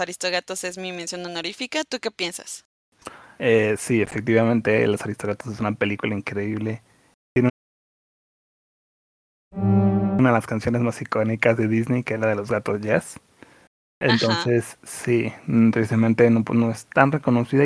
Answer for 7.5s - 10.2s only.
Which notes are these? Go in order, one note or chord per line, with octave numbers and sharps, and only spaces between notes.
G#2 G3